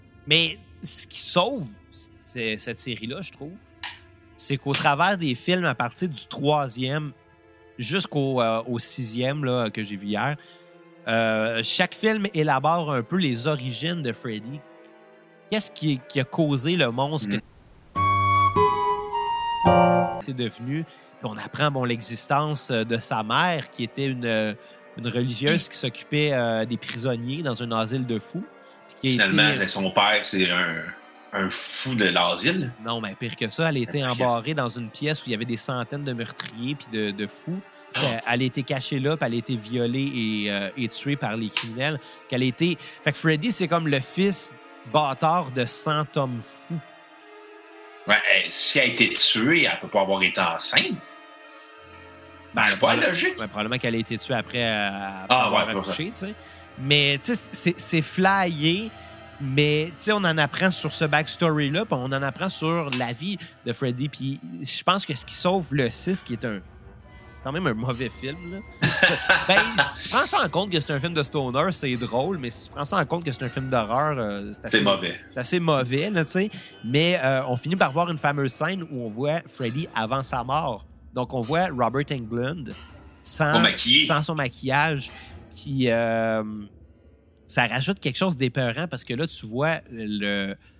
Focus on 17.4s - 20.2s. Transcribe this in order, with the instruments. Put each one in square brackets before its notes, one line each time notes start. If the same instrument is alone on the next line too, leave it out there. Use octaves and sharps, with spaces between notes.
[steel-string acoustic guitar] G2 [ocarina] C#6
[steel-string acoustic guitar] G#4 [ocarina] B5
[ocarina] A#5
[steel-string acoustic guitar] A#2 D5 [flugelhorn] F3 [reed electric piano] C#5 F5 G5